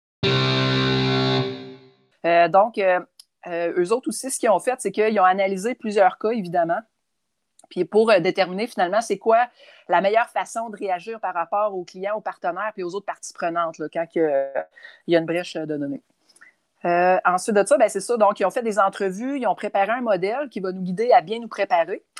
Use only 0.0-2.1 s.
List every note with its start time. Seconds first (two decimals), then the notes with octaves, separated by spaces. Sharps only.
0.24 C3 G3